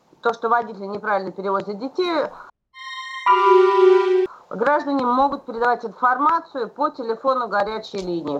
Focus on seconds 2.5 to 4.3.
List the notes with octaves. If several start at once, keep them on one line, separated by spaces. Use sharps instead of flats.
C6 A#6
F#4 G4 B5 D6 F6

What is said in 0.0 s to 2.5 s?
то, что водители неправильно перевозят детей,